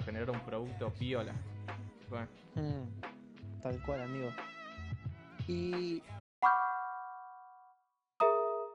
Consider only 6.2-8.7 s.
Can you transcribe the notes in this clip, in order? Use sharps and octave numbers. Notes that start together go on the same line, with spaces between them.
F#5 B5 C#6 D6 F6 G6
G#4 A#4 E5 A#5 D#6